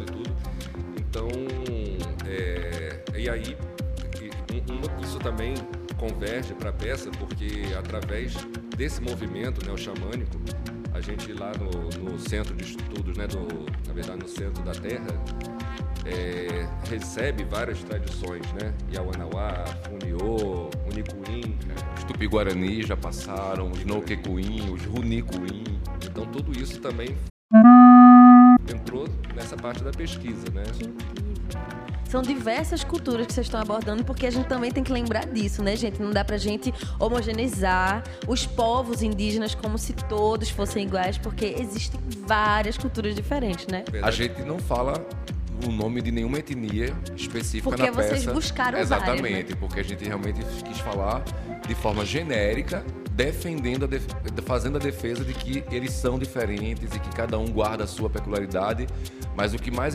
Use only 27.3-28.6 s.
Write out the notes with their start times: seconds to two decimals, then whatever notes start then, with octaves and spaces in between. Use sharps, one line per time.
27.53 A3
27.64 B3